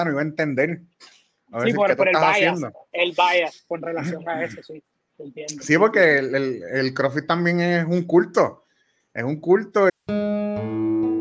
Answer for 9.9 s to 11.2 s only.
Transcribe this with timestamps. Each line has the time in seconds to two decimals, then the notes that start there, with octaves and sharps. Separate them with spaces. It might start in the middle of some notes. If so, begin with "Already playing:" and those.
10.09 G#3
10.56 A2
11.03 B3